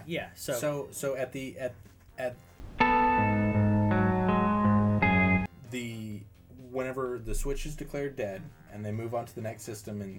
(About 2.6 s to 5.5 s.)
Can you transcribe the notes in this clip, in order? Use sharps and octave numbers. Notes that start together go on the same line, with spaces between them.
B3 A4
G#2
G#2
F#3
G#3
G#2
F#2 G#4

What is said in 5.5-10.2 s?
the whenever the Switch is declared dead and they move on to the next system in